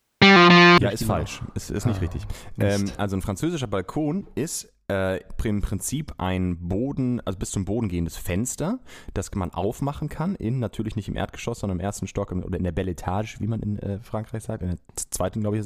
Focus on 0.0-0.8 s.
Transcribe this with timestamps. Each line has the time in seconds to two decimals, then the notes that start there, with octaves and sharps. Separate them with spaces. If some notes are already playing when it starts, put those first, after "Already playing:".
0.22 G3
0.36 F3
0.50 F3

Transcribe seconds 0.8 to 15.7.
Ja, ist falsch. Ist, ist nicht ah, richtig. Ähm, also ein französischer Balkon ist äh, im Prinzip ein Boden, also bis zum Boden gehendes Fenster, das man aufmachen kann, in natürlich nicht im Erdgeschoss, sondern im ersten Stock oder in der Belle Etage, wie man in äh, Frankreich sagt, in der zweiten, glaube ich, ist